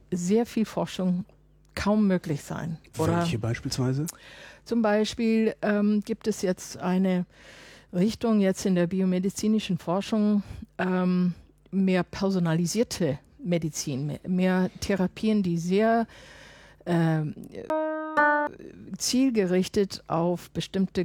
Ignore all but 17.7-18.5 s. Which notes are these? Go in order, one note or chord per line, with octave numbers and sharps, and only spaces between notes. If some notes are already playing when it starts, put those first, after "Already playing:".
Already playing: D#4
D4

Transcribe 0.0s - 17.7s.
sehr viel Forschung kaum möglich sein. Oder Welche beispielsweise? Zum Beispiel ähm, gibt es jetzt eine Richtung jetzt in der biomedizinischen Forschung, ähm, mehr personalisierte Medizin, mehr, mehr Therapien, die sehr äh,